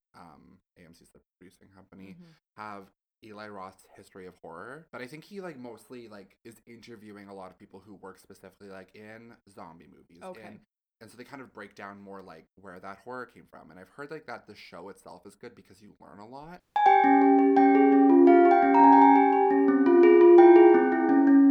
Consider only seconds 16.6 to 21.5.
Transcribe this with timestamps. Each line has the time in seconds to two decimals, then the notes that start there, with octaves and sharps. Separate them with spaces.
16.76 G#5
16.86 G4 G5
17.04 C#4
17.22 G4
17.39 G4
17.57 C#4 G5
17.75 G#4
17.92 C#4
18.10 F4
18.27 G4 F5
18.45 G4
18.51 G5
18.62 C#4
18.74 A#5
18.80 C#4 G#5
18.93 G5
18.98 G4 G#5
19.16 G4
19.33 G4
19.51 C#4
19.68 C4
19.86 F4
20.03 G#4
20.21 F4
20.38 E4 G5
20.56 G#4
20.74 C4
20.92 E4
21.09 C#4
21.27 C#4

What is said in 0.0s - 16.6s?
Um, AMC's the producing company. Mhm. Have Eli Roth's history of horror, but I think he like mostly like is interviewing a lot of people who work specifically like in zombie movies. Okay. in- and so they kind of break down more like where that horror came from. And I've heard like that the show itself is good because you learn a lot.